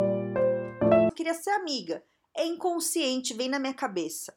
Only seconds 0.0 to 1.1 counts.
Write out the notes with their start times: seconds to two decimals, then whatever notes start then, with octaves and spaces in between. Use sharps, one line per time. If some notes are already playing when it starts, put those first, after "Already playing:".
Already playing: A#2 G3 D5
0.36 C5
0.81 A2 F3 A3 D5
0.92 E5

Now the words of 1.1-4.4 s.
eu queria ser amiga. É inconsciente, vem na minha cabeça,